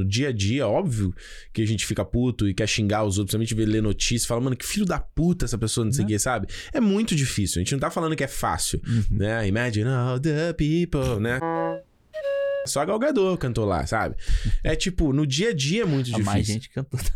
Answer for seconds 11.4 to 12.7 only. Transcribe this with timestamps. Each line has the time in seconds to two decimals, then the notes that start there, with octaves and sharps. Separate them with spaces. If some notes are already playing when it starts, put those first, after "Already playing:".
Already playing: E3
11.55 C#5
12.14 D#5
12.22 C#5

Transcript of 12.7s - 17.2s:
Só Galgador cantou lá, sabe? É tipo, no dia a dia é muito A difícil. mais gente cantou.